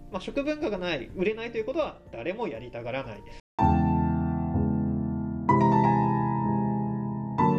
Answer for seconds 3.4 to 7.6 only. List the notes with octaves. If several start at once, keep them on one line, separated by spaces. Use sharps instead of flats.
E2 C#3 E3 G#3 G5 A5
E2 C#3 E3 G#3
C3 E3 G#3 B5
A#5
A5
G#5 A#5
C3 E3 G#3
D3 F#3 A#3 A5 B5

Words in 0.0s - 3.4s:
まあ、食文化がない、売れないということは誰もやりたがらない。